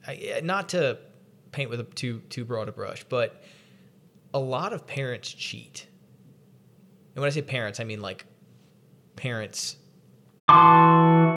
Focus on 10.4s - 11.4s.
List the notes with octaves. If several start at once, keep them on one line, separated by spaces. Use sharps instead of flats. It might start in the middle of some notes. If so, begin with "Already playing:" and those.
E3 F#4 A5 C6 D6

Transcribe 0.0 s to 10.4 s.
not to paint with a too too broad a brush, but a lot of parents cheat. And when I say parents, I mean like parents